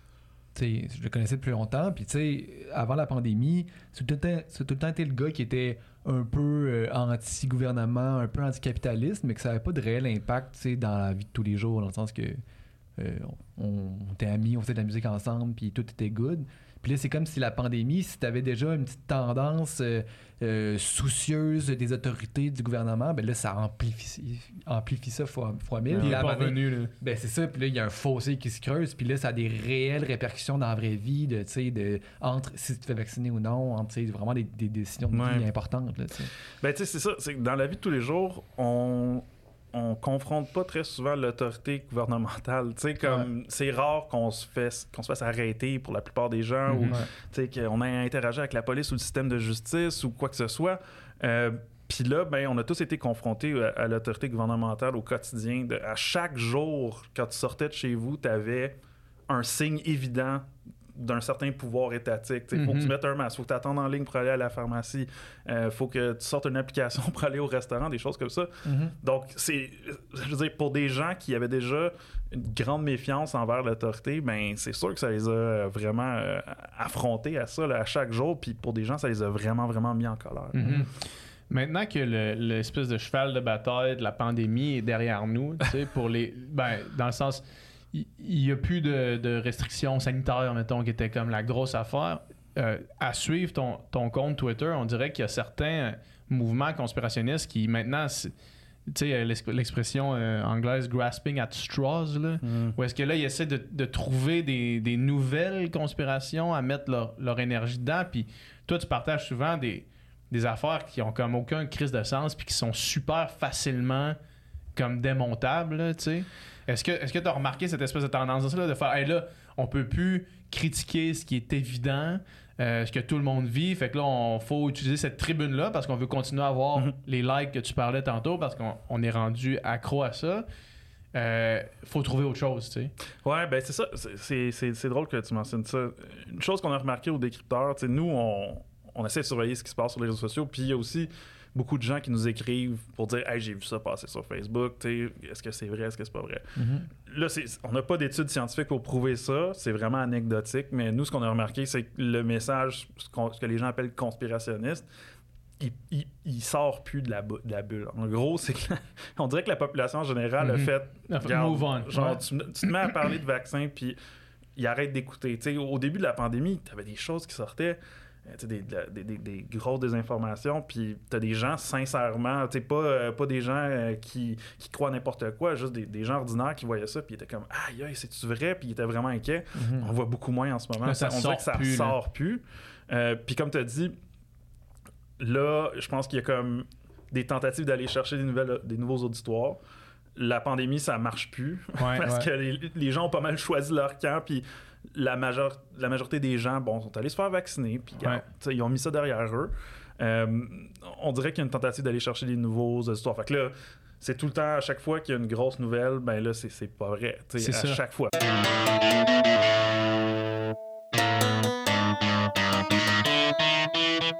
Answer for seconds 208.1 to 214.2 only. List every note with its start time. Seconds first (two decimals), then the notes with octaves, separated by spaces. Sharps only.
208.13 E3
208.20 A#2 F3
208.29 A2
208.37 G#2
208.44 A2 G3
208.66 A3
208.82 A2
208.90 A#2 A3
209.08 B2
209.25 A#2
209.37 G#2
209.42 A2
210.93 A#2
210.97 A2 A#3
211.21 B3
211.43 B3
211.66 G#2 D4
212.01 G#2
212.36 G2 D#4
212.53 D#4
212.70 G#2 D#4
212.79 A2
212.87 G#2 D#4
213.05 D3 E4
213.39 D#3
213.74 E3
214.01 E3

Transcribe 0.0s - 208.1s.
je le connaissais depuis longtemps, puis tu sais, avant la pandémie, c'est tout, le temps- c'est tout le temps été le gars qui était un peu euh, anti-gouvernement, un peu anticapitaliste, mais que ça n'avait pas de réel impact, tu sais, dans la vie de tous les jours, dans le sens que euh, on, on était amis, on faisait de la musique ensemble, puis tout était good. Puis là, c'est comme si la pandémie, si tu avais déjà une petite tendance euh, euh, soucieuse des autorités, du gouvernement, ben là, ça amplifie, amplifie ça fois, fois mille. Il Puis est là, pas revenu. là. ben c'est ça, puis là il y a un fossé qui se creuse, puis là ça a des réelles répercussions dans la vraie vie, de, tu sais, de, entre si tu te fais vacciner ou non, entre, tu sais, vraiment des, des décisions de Ouais. vie importantes. Là, tu sais. Ben, tu sais, c'est ça. C'est que dans la vie de tous les jours, on on confronte pas très souvent l'autorité gouvernementale. Tu sais, comme c'est rare qu'on se fasse qu'on se fasse arrêter pour la plupart des gens ou tu sais qu'on ait interagi avec la police ou le système de justice ou quoi que ce soit. Euh, puis là, ben, on a tous été confrontés à, à l'autorité gouvernementale au quotidien. De- à chaque jour, quand tu sortais de chez vous, tu avais un signe évident d'un certain pouvoir étatique. Il faut que tu Mhm. mettes un masque, faut que tu attendes en ligne pour aller à la pharmacie, euh, faut que tu sortes une application pour aller au restaurant, des choses comme ça. Donc, c'est, je veux dire, pour des gens qui avaient déjà une grande méfiance envers l'autorité, ben, c'est sûr que ça les a euh, vraiment euh, affrontés à ça là, à chaque jour. Puis pour des gens, ça les a vraiment, vraiment mis en colère. Mhm. Maintenant que le- l'espèce de cheval de bataille de la pandémie est derrière nous, tu sais, pour les. Ben, dans le sens. Il n'y a plus de, de restrictions sanitaires, mettons, qui étaient comme la grosse affaire. Euh, à suivre ton, ton compte Twitter, on dirait qu'il y a certains mouvements conspirationnistes qui maintenant. Tu sais, l'ex- l'expression euh, anglaise grasping at straws, là. Mhm. Ou est-ce que là, ils essaient de, de trouver des, des nouvelles conspirations à mettre leur, leur énergie dedans? Puis toi, tu partages souvent des, des affaires qui ont comme aucun crise de sens puis qui sont super facilement comme démontables, tu sais. Est-ce que est-ce que tu as remarqué cette espèce de tendance-là de faire, hey, là, on peut plus critiquer ce qui est évident, euh, ce que tout le monde vit, fait que là, on faut utiliser cette tribune-là parce qu'on veut continuer à avoir Mhm. les likes que tu parlais tantôt parce qu'on on est rendu accro à ça. Euh, faut trouver autre chose, tu sais. Ouais, ben c'est ça. C'est drôle que tu mentionnes ça. Une chose qu'on a remarqué au décrypteur, tu sais, nous, on, on essaie de surveiller ce qui se passe sur les réseaux sociaux, puis il y a aussi beaucoup de gens qui nous écrivent pour dire Hey, j'ai vu ça passer sur Facebook, est-ce que c'est vrai, est-ce que c'est pas vrai? Là, c'est- on n'a pas d'études scientifiques pour prouver ça, c'est vraiment anecdotique, mais nous, ce qu'on a remarqué, c'est que le message, ce, que les gens appellent conspirationniste, il, il, il sort plus de la, bu- de la bulle. En gros, c'est que on dirait que la population en général a Mhm. fait A fait Regarde, move on. Genre, Ouais. tu, tu te mets à parler de vaccins, puis il arrête d'écouter. Au début de la pandémie, tu avais des choses qui sortaient, des, de la- des, des- des grosses désinformations, puis tu as des gens, sincèrement, pas, euh, pas des gens euh, qui, qui croient n'importe quoi, juste des, des gens ordinaires qui voyaient ça, puis ils étaient comme Aïe, aïe, c'est-tu vrai? Puis ils étaient vraiment inquiets. On voit beaucoup moins en ce moment. Là, ça on dirait que ça plus, là. sort plus. Euh, puis comme tu as dit, là, je pense qu'il y a comme des tentatives d'aller chercher des, nouvelles, des nouveaux auditoires. La pandémie, ça marche plus. Ouais, parce ouais. que les, les gens ont pas mal choisi leur camp. Puis la, major- la majorité des gens, bon, sont allés se faire vacciner. Puis Ouais. ils ont mis ça derrière eux. Euh, on dirait qu'il y a une tentative d'aller chercher des nouveaux auditoires. Fait que là, c'est tout le temps, à chaque fois qu'il y a une grosse nouvelle, ben là, c'est c'est pas vrai. à ça. chaque fois.